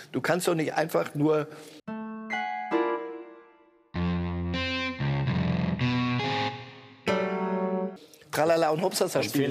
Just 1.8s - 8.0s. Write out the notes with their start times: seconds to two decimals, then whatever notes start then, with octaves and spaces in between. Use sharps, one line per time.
1.87 A3
2.30 F#5 G#5 B6 C7
2.71 D4 E4 F4 A#4 D5
3.95 F2
4.54 C4
5.00 C#2
5.27 C2 F2
5.81 B2
6.20 C4 G#4
7.08 F#3 G3 A3